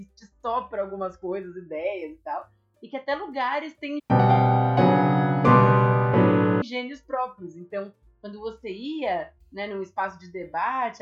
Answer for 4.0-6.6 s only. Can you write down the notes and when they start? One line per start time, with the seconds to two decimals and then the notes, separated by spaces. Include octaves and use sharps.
4.10 B2 G3 C4 G5
4.19 F#5
4.29 F5 G5
4.77 C#3 F#3 B3 D4 F#5 G#5
5.44 B2 G3 B3 C6 D6
6.13 A2 F#3 B3 D4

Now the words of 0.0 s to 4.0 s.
te sopra algumas coisas, ideias e tal, e que até lugares têm